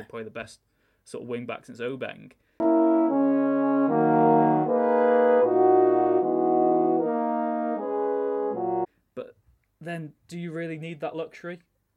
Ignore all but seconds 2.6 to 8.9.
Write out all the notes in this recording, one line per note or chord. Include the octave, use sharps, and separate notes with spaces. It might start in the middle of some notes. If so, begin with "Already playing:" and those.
Already playing: A#3 C#4 E4 A#4
C#3 G#3 C#4
D#3 F#3 A#3
A#3 D#4 G#4 B4
A#2 A#3 D#4 F#4
E3 G#3 B3 D#4 F#4
A#3 D#4 A#4
G#3 C#4 G#4 B4
A#2 F#3 A#3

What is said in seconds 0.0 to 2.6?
probably the best sort of wing back since Obeng.